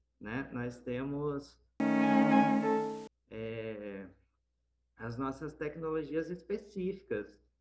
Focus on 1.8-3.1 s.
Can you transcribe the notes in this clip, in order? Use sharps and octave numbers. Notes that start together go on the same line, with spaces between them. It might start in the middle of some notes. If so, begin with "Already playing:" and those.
Already playing: D#3 A3 C#4
G#5
G#5
A4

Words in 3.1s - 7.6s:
é, as nossas tecnologias específicas,